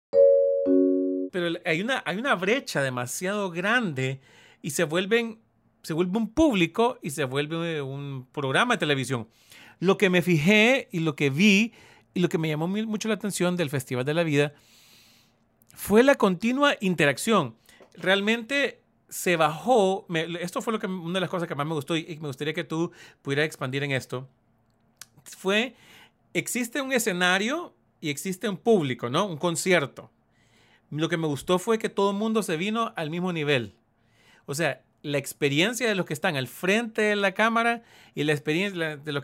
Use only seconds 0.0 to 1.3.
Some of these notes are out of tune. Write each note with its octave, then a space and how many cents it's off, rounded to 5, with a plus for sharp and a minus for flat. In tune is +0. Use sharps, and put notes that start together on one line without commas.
A#4 +0 C#5 +0
C#4 +0 F#4 +0